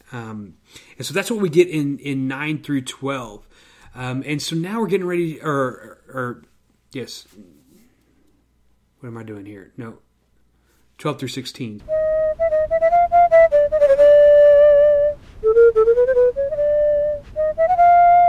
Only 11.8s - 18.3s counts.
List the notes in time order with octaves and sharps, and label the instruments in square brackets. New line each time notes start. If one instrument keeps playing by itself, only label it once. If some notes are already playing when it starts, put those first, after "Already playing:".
[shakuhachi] D#5
E5
D#5
E5
E5
F5
F5
E5
D5
D#5
D5
C#5
D5
A4
A#4
A4
A#4
B4
C5
B4
C#5
D#5
D5
D#5
E5
F#5
F5